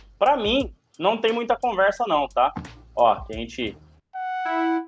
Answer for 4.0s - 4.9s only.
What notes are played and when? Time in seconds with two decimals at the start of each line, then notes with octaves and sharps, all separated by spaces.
4.15 F#5
4.45 E4